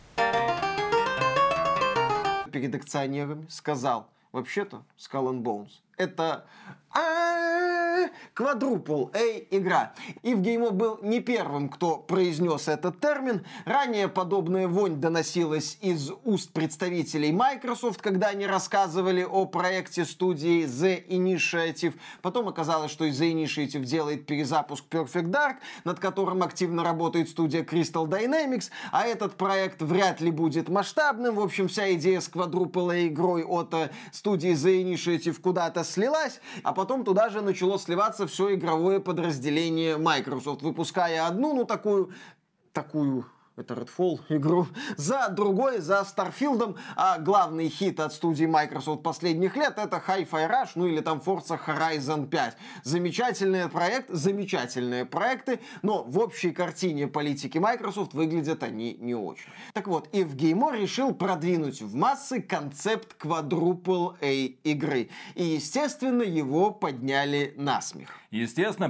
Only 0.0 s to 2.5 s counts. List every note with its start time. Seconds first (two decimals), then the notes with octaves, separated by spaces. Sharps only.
0.18 G3 A#3
0.33 C3 A#3
0.48 F4
0.57 E2
0.62 G4
0.77 E2 G#4
0.92 A#4
0.97 G3
1.06 C5
1.17 C3 C5
1.36 E2 C#5
1.51 E5
1.56 E2
1.65 C#5
1.76 G3
1.81 C5
1.96 C3 A#4
2.09 G#4
2.15 E2
2.25 G4